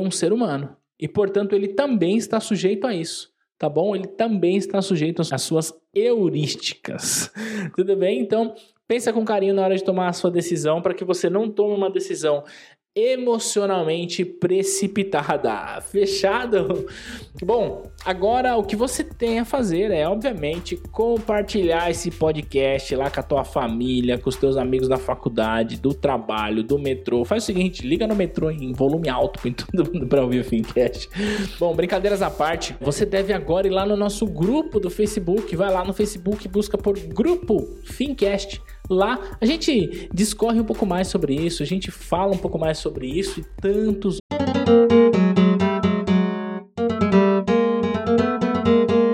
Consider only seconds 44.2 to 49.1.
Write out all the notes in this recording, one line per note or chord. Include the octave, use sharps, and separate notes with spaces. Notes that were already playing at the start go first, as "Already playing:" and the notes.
D4
C#4
C4
B3 C#4
A#3 C4
G#3 A#3
F#3 G#3
F#3 G#3
G3 A3
F#3 G#3
F#3 G#3
A#3
A3
G#3
G3 A3
G#3 A#3
G#3
A3
A#3
A3 B3
A3 B3
A3
G#3 A#3
G#3 A#3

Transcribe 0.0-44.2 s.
é um ser humano. E, portanto, ele também está sujeito a isso, tá bom? Ele também está sujeito às suas heurísticas. Tudo bem? Então, pensa com carinho na hora de tomar a sua decisão para que você não tome uma decisão emocionalmente precipitada. Fechado? Bom, agora o que você tem a fazer é, obviamente, compartilhar esse podcast lá com a tua família, com os teus amigos da faculdade, do trabalho, do metrô. Faz o seguinte, liga no metrô em volume alto para todo mundo para ouvir o Fincast. Bom, brincadeiras à parte, você deve agora ir lá no nosso grupo do Facebook. Vai lá no Facebook, busca por Grupo Fincast. Lá a gente discorre um pouco mais sobre isso, a gente fala um pouco mais sobre isso e tantos